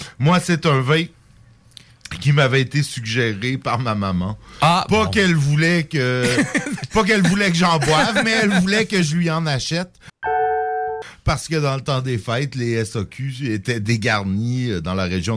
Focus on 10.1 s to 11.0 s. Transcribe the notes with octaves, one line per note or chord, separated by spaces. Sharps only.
A4 F#5 A5 G6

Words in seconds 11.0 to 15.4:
parce que dans le temps des fêtes, les SAQ étaient dégarnis euh, dans la région